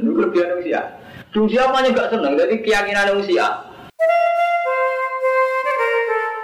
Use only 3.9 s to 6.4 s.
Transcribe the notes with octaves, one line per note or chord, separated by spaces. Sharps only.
E5
F5
F5
C5
C5
D5
C5
A#4
A4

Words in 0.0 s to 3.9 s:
Iku lebihan wong Syiah. Wong gak seneng. Jadi keyakinan Syiah